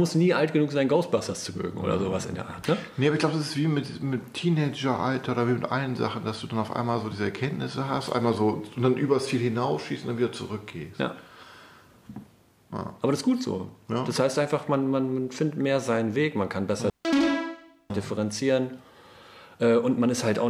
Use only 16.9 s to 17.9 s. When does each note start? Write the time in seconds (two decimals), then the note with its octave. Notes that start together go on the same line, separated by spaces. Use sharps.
17.05 E4
17.13 C#4
17.20 E4